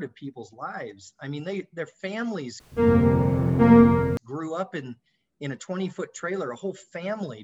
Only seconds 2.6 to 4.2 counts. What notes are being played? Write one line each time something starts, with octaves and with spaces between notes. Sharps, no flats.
G1 F2 C3 A#3
A#3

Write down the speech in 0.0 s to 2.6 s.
of people's lives. I mean, they their families